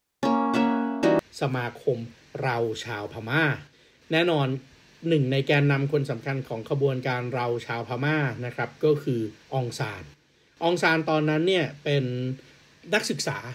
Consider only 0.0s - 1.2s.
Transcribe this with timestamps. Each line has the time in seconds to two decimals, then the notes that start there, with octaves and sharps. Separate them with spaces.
0.23 A#3 C#4
0.54 A#3 C#4 E5 F#5
1.03 E3 G3 D#4 F#4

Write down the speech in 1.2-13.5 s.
สมาคมเราชาวพมา่าแน่นอนหนึ่งในแกนนำคนสำคัญของขบวนการเราชาวพม่านะครับก็คือองซานองซานตอนนั้นเนี่ยเป็นนักศึกษา